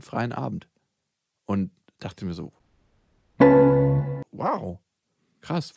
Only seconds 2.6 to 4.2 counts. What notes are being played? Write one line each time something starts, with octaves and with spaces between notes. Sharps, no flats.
C#2 C#4 B4 A5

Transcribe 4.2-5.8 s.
wow, krass,